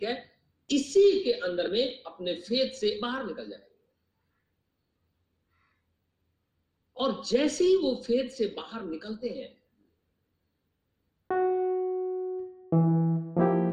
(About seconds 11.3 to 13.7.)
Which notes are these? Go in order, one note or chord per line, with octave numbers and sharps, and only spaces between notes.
F#4
E3
F3 A#3 E4 G4